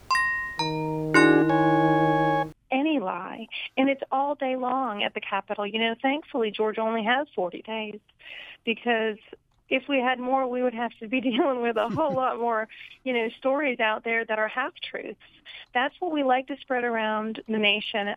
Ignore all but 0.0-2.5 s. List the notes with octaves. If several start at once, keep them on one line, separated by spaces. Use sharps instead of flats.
C6 A#6
D#3 A#5
D4 E4 F#4 G#4 C6 F#6
C#5 G#5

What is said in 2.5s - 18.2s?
any lie. And it's all day long at the Capitol. You know, thankfully, Georgia only has 40 days because if we had more, we would have to be dealing with a whole lot more, you know, stories out there that are half truths. That's what we like to spread around the nation.